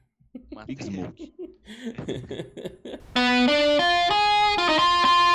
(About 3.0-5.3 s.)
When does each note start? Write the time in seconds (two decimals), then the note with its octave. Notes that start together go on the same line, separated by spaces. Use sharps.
3.16 B3
3.48 D4
3.79 F4
4.11 G#4
4.58 F4
4.69 D#4
4.79 F4
5.05 F4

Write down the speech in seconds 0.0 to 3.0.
Big Smoke.